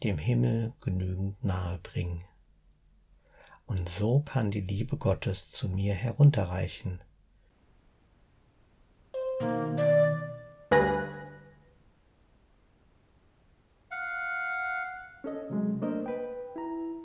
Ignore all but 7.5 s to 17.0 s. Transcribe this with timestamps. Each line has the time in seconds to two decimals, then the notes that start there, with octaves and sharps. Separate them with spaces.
9.14 C5
9.40 B2 D#3 A#3
9.78 D5
10.71 D2 G2 B4 G#5 F#6 A#6
13.91 F5 F#5
15.24 C#4 A4 D#5
15.50 C3 F#3 G#3
15.82 A3 A#3 D4 A#4 C5 D#5
16.06 B4 G5
16.56 E4 A#5